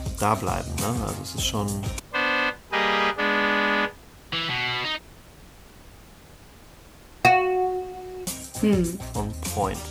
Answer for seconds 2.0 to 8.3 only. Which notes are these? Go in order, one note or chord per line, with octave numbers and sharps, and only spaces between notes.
B3 D4 C5
G3 A#3 G4 G#4 B4 D#5
G#3 B3 D4
E3
B2
D#4
F#4